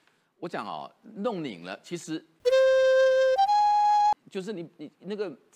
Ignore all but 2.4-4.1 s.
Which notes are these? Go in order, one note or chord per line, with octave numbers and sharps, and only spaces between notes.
B4
C5
G5
G#5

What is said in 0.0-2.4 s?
我讲哦，弄拧了，其实